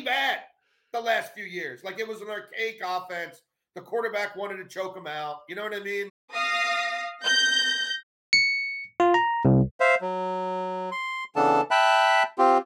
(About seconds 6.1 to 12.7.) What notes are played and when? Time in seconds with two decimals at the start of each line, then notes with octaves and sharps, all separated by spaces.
6.33 F5 D#6 A#6
7.25 G6 A#6
8.33 C#7
9.00 F4
9.14 A#5
9.45 C2
9.80 C5 E5 F5
10.01 F#3
10.92 C6
11.36 C#3 E3 B3 D4 A4 A5
11.71 E5 G5 A5 B5 F#6
12.38 C4 F4 G4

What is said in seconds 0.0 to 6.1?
bad the last few years. Like it was an archaic offense. The quarterback wanted to choke him out. You know what I mean?